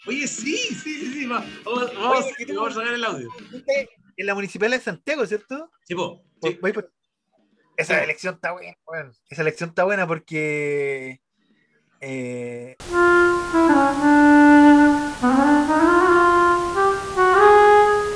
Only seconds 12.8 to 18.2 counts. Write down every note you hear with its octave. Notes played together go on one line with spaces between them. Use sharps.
F4
E4
D4
C#4
D4
B3
C4
C#4
D4
D#4
E4
F4
F#4
F4
G4
F#4
G4
G#4